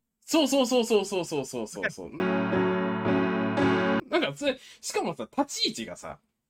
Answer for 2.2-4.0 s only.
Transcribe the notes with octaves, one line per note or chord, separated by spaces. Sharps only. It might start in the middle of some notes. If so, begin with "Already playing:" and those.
Already playing: A2 F#3 C#4
A2 F#3 C#4
A2 F#3 C#4
A2 F#3 C#4